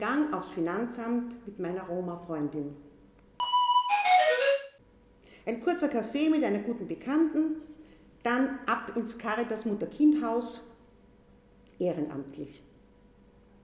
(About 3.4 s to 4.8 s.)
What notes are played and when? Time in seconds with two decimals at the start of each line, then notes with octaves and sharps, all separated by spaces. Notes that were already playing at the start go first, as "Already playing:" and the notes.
Already playing: B5
3.89 G#5
4.04 F#5
4.18 D#5
4.29 B4
4.39 C#5